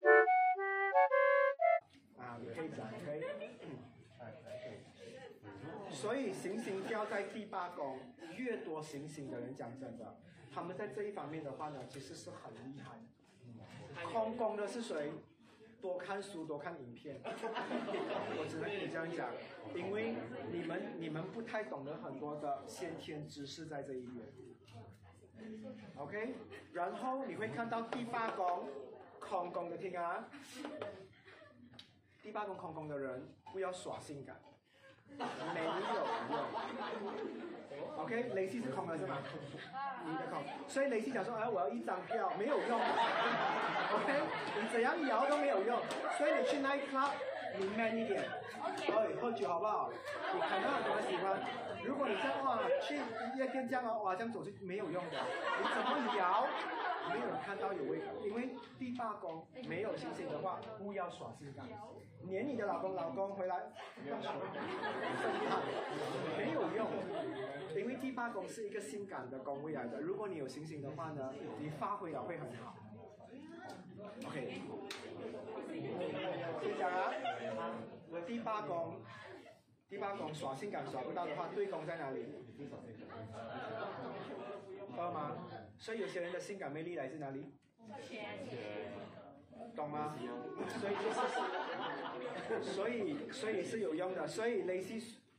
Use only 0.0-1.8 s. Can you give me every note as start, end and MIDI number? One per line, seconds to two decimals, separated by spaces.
0.03 0.20 65
0.03 0.20 66
0.03 0.20 69
0.03 0.20 74
0.25 0.51 78
0.56 0.90 67
0.93 1.05 73
0.93 1.05 78
0.93 1.05 81
1.10 1.48 72
1.10 1.48 73
1.60 1.75 74
1.60 1.75 76
1.60 1.75 77